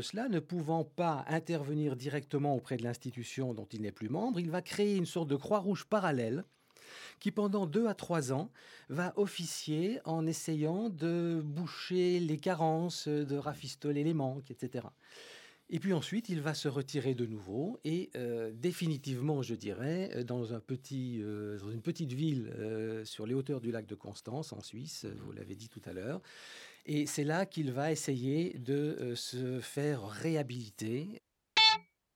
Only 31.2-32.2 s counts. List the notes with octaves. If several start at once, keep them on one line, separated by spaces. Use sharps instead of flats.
A4